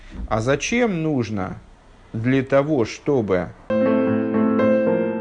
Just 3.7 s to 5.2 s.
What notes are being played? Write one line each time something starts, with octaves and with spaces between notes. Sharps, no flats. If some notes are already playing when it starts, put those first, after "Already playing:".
Already playing: A2 C5
A3 C4
A2
A3 C4
A2 C5
F3 A#3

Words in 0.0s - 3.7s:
а зачем нужно для того, чтобы